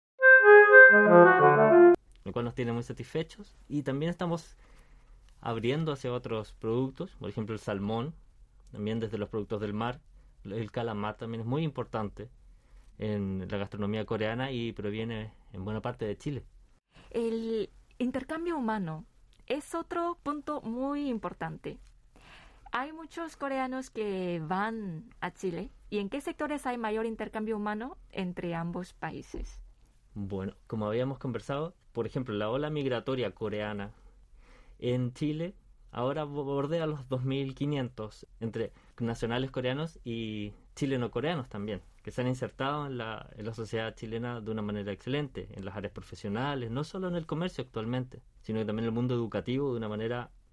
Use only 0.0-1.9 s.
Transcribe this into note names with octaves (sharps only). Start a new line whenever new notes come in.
C5
G#4
C5
G#3
F3
F#4
D3
A3
F4